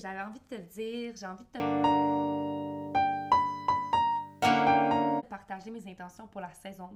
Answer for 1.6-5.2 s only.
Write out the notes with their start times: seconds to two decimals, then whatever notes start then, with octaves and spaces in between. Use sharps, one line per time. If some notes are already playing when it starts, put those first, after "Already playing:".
Already playing: G2 D3 A#3 D4 F#4
1.84 A#5
2.95 G5
3.32 B5
3.68 B5
3.93 A#5
4.42 D3 A#3 C#4 E4 A#4 F#5
4.67 G5
4.91 A#5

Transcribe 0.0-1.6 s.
j'avais envie de te dire, j'ai envie de